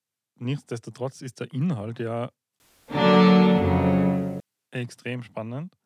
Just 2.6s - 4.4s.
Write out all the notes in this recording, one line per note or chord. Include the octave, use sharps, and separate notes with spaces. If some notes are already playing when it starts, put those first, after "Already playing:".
D3 F#3 A#3 D4
F2 C#3 F#3